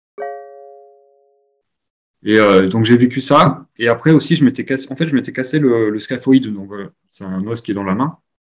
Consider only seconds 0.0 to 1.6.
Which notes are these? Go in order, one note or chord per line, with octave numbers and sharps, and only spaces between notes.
G#4 C#5 F5